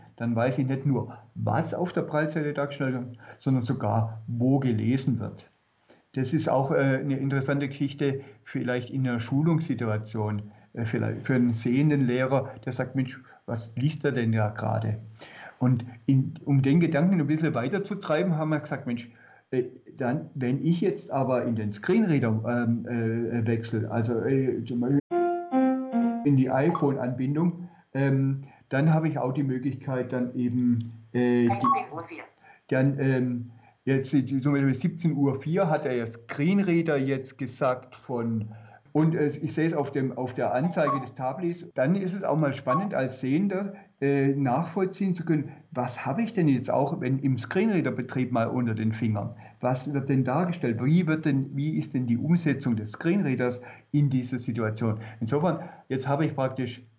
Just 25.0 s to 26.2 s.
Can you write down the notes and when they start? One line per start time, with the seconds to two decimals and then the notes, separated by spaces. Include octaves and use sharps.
25.11 F4
25.52 C4
25.93 A#3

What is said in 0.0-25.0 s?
Dann weiß ich nicht nur, was auf der Prallzeile dargestellt wird, sondern sogar, wo gelesen wird. Das ist auch äh, eine interessante Geschichte, vielleicht in einer Schulungssituation, vielleicht für einen sehenden Lehrer, der sagt, Mensch, was liest er denn ja gerade? Und in, um den Gedanken ein bisschen weiterzutreiben, haben wir gesagt, Mensch, äh, dann, wenn ich jetzt aber in den Screenreader ähm, äh, wechsle, also äh, zum Beispiel